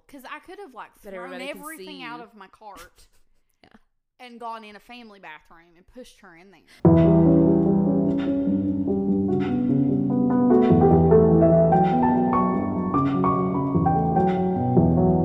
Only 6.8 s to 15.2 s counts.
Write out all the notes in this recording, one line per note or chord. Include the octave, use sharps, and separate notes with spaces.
E2 E4
G3
C#4
G3
G3
C#4
C#4
C#4
G2
C#4
G3
G2
C#3 F#4
B3
C#3
G3
B3
B3
A3 F#4
E2
G4
E2
A3 A4
E3
E5
E3
F#3 G5
B3
A5
F#3
F#3 C#6
G2
F#3
C#3 D6
F#3
C#6
F#3
C#3 B5
E2
G5
A3
F#3 G5
F#3
B2
E2
F#3